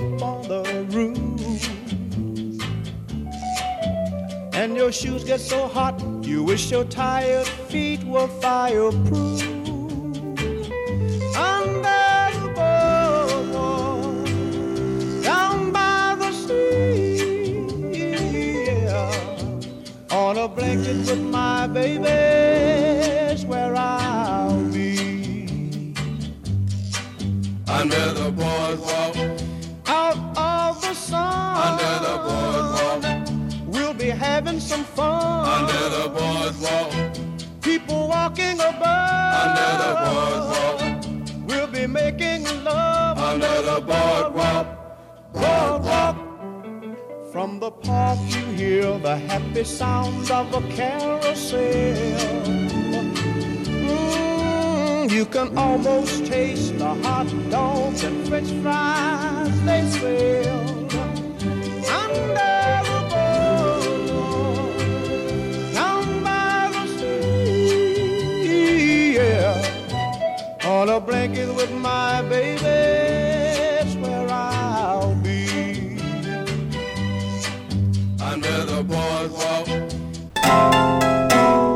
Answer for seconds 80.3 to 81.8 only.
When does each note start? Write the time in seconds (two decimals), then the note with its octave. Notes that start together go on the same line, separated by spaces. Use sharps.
80.36 A5
80.43 F2 C3 G#3 E5 G#5
80.72 F5 A5
81.01 E5 G#5
81.30 B2 G#3 B3 E5 G#5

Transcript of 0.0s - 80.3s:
on the roof, and your shoes get so hot, you wish your tired feet were fireproof. Happy sounds of a carousel. Mm, you can almost taste the hot dogs and french fries they sell. Under the boardwalk, down by the sea, yeah. On a blanket with